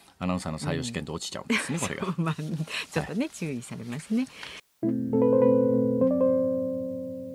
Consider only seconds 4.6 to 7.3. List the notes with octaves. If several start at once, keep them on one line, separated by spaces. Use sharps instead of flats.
B2 A3 C4 E4
B2 A3 C4 A4
B4
C5
B2 A3 C4 B4
B2 A3 C4
F#2 F#3 C4 C5
D5
C5